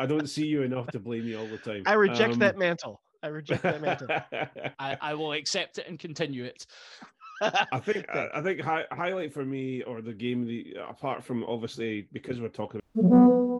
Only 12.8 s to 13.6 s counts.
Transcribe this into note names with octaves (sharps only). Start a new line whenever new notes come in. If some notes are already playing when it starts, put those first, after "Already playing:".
A3
F#3
B3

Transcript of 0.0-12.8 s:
I don't see you enough to blame you all the time. I reject Um, that mantle. I reject that mantle. I, I will accept it and continue it. I think I I think hi- highlight for me or the game the apart from obviously because we're talking